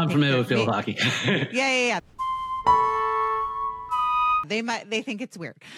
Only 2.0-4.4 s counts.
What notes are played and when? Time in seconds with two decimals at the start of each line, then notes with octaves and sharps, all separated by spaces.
2.19 C6
2.67 A4 B5 C#6
3.91 B5 D#6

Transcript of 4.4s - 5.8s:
They might they think it's weird.